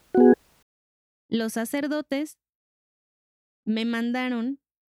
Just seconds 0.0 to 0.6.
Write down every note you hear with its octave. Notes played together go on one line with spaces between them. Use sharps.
B3 F#4 G#4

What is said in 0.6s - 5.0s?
Los sacerdotes me mandaron